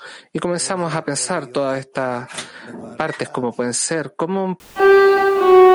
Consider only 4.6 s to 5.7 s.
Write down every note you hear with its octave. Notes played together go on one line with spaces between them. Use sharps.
G4
F#4